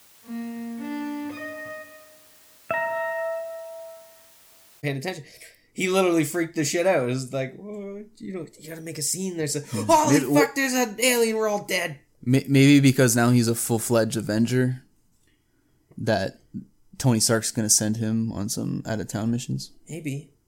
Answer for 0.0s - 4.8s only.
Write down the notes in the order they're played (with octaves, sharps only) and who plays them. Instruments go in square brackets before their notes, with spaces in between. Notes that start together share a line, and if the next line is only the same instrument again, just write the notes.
[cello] A#3
D4
D#5
[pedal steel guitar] E5 A#5